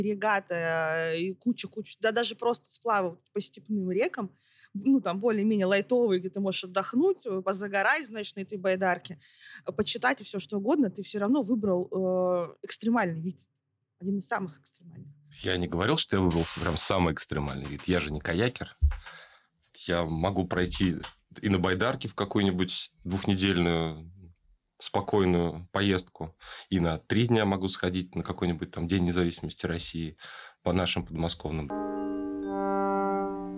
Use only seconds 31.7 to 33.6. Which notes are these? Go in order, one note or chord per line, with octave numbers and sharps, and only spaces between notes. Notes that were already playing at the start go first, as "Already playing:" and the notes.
Already playing: G#3 D4 G4 A#4
D4
G3 G4
F#3
F#3